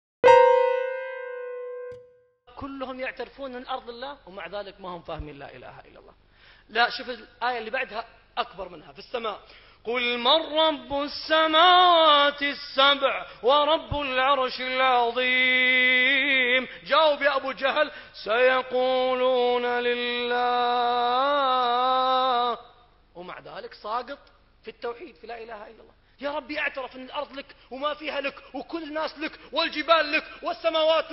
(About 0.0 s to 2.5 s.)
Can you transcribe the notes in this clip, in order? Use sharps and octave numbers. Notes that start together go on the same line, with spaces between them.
B4 C5 A#5